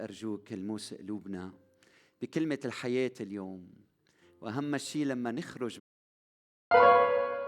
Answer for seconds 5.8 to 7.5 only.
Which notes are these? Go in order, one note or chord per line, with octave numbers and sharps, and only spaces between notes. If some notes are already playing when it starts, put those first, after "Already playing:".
B4 C#5 F5 B5 C#6